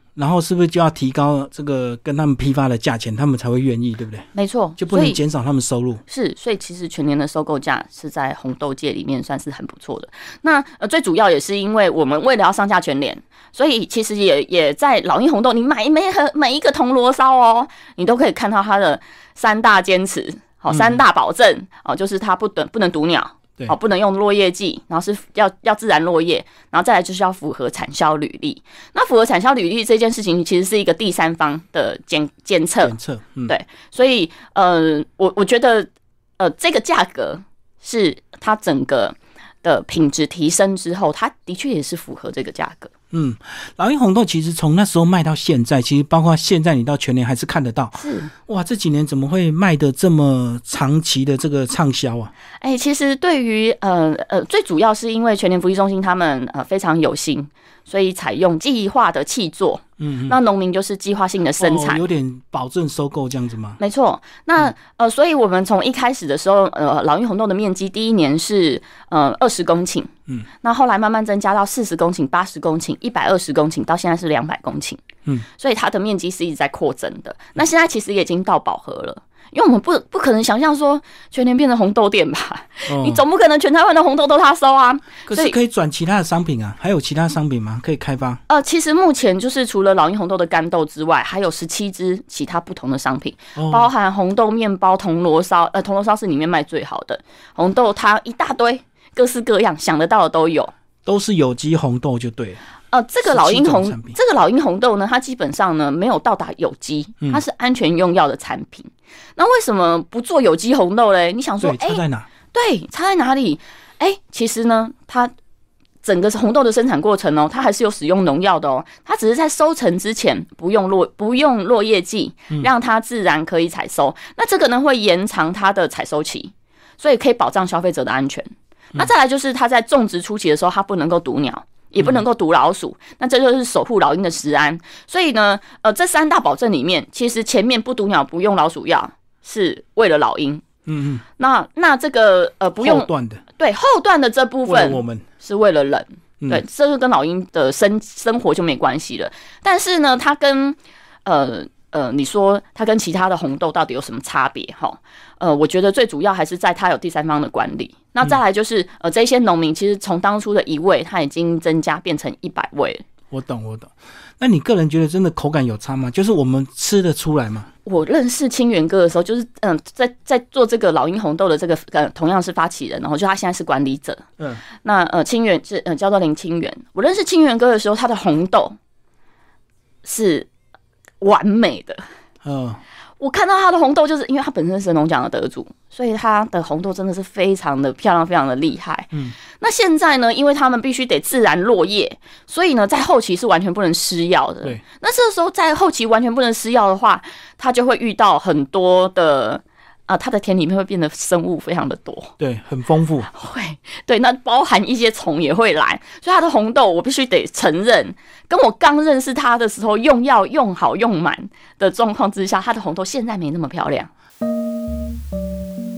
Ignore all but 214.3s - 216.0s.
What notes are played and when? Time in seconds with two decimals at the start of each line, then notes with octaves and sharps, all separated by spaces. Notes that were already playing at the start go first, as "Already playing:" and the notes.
214.41 A#3 D#5
214.88 C#2
215.32 F#3 D5
215.78 A#3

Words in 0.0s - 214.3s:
然后是不是就要提高这个跟他们批发的价钱，他们才会愿意，对不对？没错，就不能减少他们收入。是，所以其实全年的收购价是在红豆界里面算是很不错的。那呃，最主要也是因为我们为了要上架全联，所以其实也也在老鹰红豆，你买每盒每一个铜锣烧哦，你都可以看到它的三大坚持，好，三大保证哦，就是它不等不能毒鸟。哦，不能用落叶剂，然后是要要自然落叶，然后再来就是要符合产销履历。那符合产销履历这件事情，其实是一个第三方的监监测。监测，对，所以呃，我我觉得呃，这个价格是它整个的品质提升之后，它的确也是符合这个价格。嗯，老鹰红豆其实从那时候卖到现在，其实包括现在你到全年还是看得到。是哇，这几年怎么会卖的这么长期的这个畅销啊？哎，其实对于呃呃，最主要是因为全年福利中心他们呃非常有心，所以采用计划的气作。嗯，那农民就是计划性的生产，有点保证收购这样子吗？没错。那呃，所以我们从一开始的时候，呃，老鹰红豆的面积第一年是呃二十公顷，嗯，那后来慢慢增加到四十公顷、八十公顷、一百二十公顷，到现在是两百公顷，嗯，所以它的面积是一直在扩增的。那现在其实也已经到饱和了。因为我们不不可能想象说全年变成红豆店吧？你总不可能全台湾的红豆都他收啊。可是可以转其他的商品啊，还有其他商品吗？可以开发？呃，其实目前就是除了老鹰红豆的干豆之外，还有十七支其他不同的商品，包含红豆面包、铜锣烧。呃，铜锣烧是里面卖最好的，红豆汤一大堆，各式各样，想得到的都有。都是有机红豆就对了。呃，这个老鹰红，这个老鹰红豆呢，它基本上呢没有到达有机，它是安全用药的产品。那为什么不做有机红豆嘞？你想说，差在哪？对，差在哪里？哎，其实呢，它整个红豆的生产过程哦，它还是有使用农药的哦。它只是在收成之前不用落不用落叶剂，让它自然可以采收。那这个呢会延长它的采收期，所以可以保障消费者的安全。那再来就是它在种植初期的时候，它不能够毒鸟。也不能够毒老鼠，那这就是守护老鹰的食安。所以呢，呃，这三大保证里面，其实前面不毒鸟、不用老鼠药，是为了老鹰。嗯嗯。那那这个呃，不用后段的，对后段的这部分，我们是为了人。对，这就跟老鹰的生生活就没关系了。但是呢，它跟呃。呃，你说它跟其他的红豆到底有什么差别？哈，呃，我觉得最主要还是在它有第三方的管理。那再来就是，呃，这些农民其实从当初的一位，他已经增加变成一百位。我懂，我懂。那你个人觉得真的口感有差吗？就是我们吃得出来吗？我认识清源哥的时候，就是嗯，在在做这个老鹰红豆的这个呃，同样是发起人，然后就他现在是管理者。嗯，那呃，清源是呃叫做林清源。我认识清源哥的时候，他的红豆是。完美的，嗯，我看到他的红豆，就是因为他本身是神农奖的得主，所以他的红豆真的是非常的漂亮，非常的厉害。嗯，那现在呢，因为他们必须得自然落叶，所以呢，在后期是完全不能施药的。对，那这个时候在后期完全不能施药的话，他就会遇到很多的。啊，它的田里面会变得生物非常的多，对，很丰富。会，对，那包含一些虫也会来，所以它的红豆我必须得承认，跟我刚认识它的时候用药用好用满的状况之下，它的红豆现在没那么漂亮，